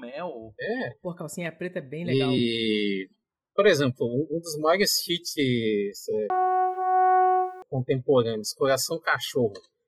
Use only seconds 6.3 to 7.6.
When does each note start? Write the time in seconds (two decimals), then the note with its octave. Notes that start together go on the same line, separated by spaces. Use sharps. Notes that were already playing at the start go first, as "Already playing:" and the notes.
Already playing: F#4
6.76 F#4